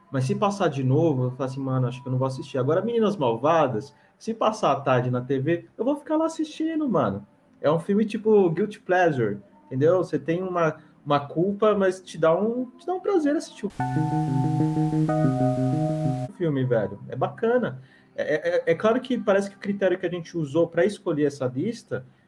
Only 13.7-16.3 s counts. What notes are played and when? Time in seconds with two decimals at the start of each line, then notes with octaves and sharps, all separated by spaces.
13.79 C3 F#5 A5
13.96 D#3
14.12 D#3
14.28 C3
14.44 D#3
14.60 D#3
14.76 D#3
14.92 D#3
15.08 D#3 D#5 F#5
15.24 C3
15.40 C3
15.57 C3
15.73 D#3
15.89 D#3
16.05 C3